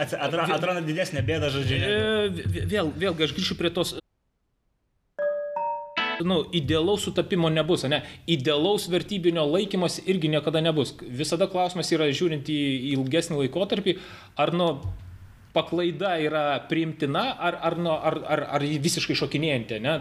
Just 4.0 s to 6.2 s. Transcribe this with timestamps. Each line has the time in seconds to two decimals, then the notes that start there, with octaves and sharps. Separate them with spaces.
5.19 D5 D#6
5.56 A#5
5.98 A3 B3 E4